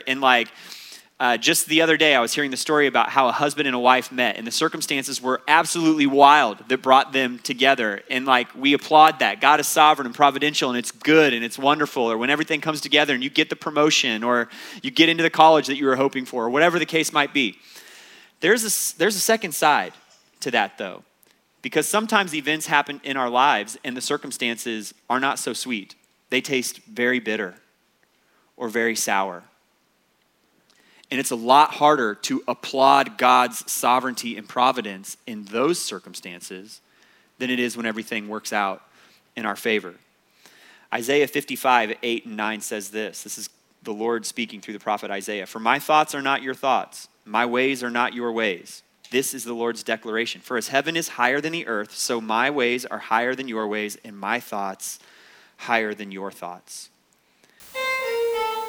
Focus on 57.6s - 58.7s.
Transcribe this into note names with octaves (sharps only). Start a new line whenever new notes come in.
C5
A#4
A4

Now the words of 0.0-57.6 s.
And, like, uh, just the other day, I was hearing the story about how a husband and a wife met, and the circumstances were absolutely wild that brought them together. And, like, we applaud that. God is sovereign and providential, and it's good and it's wonderful. Or when everything comes together and you get the promotion, or you get into the college that you were hoping for, or whatever the case might be. There's a, there's a second side to that, though. Because sometimes events happen in our lives and the circumstances are not so sweet. They taste very bitter or very sour. And it's a lot harder to applaud God's sovereignty and providence in those circumstances than it is when everything works out in our favor. Isaiah 55, 8 and 9 says this. This is the Lord speaking through the prophet Isaiah. For my thoughts are not your thoughts, my ways are not your ways this is the Lord's declaration. For as heaven is higher than the earth, so my ways are higher than your ways, and my thoughts higher than your thoughts.